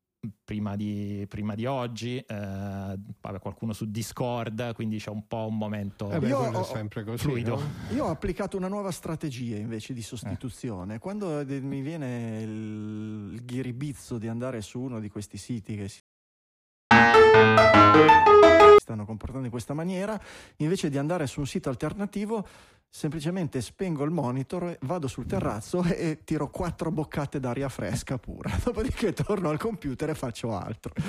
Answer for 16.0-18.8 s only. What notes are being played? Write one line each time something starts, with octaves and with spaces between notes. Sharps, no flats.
A#2
A4
A2
E5
G#2
D#3
A5
G#4
E4
G#4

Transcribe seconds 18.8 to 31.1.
stanno comportando in questa maniera, invece di andare su un sito alternativo, semplicemente spengo il monitor, vado sul terrazzo e tiro quattro boccate d'aria fresca pura. Dopodiché torno al computer e faccio altro.